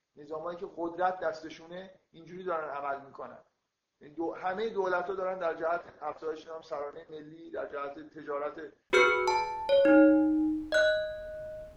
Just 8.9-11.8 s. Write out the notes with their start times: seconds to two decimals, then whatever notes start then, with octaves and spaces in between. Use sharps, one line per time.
8.93 F#4 G#4 B4 F6 G6 C#7
9.27 A5
9.69 C#5
9.85 D#4
10.72 D#5 F#6